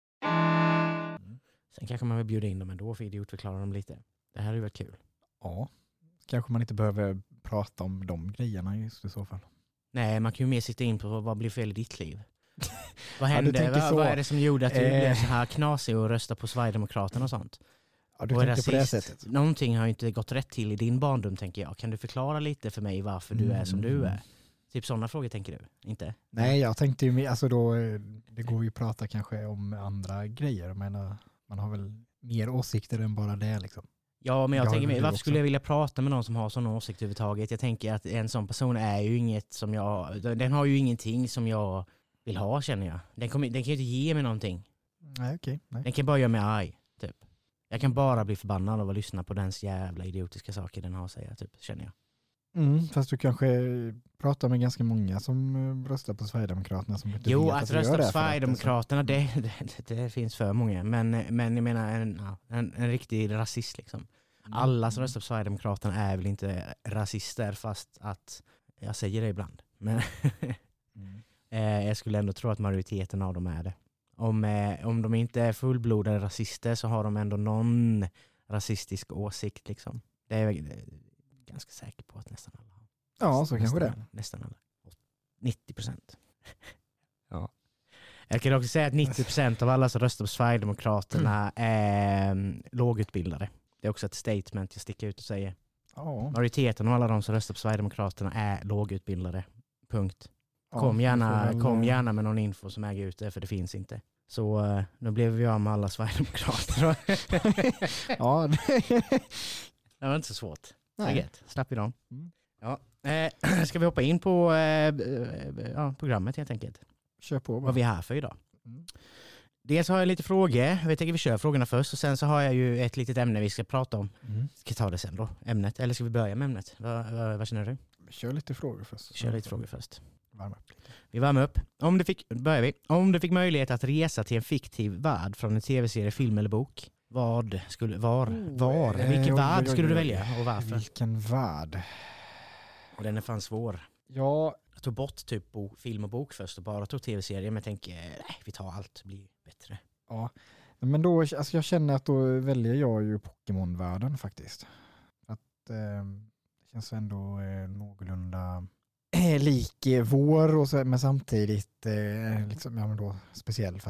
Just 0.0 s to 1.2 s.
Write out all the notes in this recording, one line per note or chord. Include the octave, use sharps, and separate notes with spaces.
E3 G#3 D4